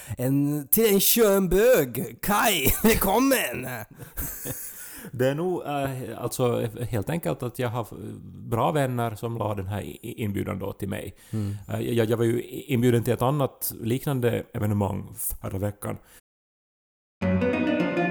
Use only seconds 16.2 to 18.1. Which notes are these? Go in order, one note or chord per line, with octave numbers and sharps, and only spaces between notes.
F#2
B3
D#4
D4
F3
F4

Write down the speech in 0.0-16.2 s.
en, till en skön bög, Kai, välkommen! Det är nog eh, alltså helt enkelt att jag har bra vänner som la den här inbjudan då till mig. Eh, jag, jag var ju inbjuden till ett annat liknande evenemang förra veckan.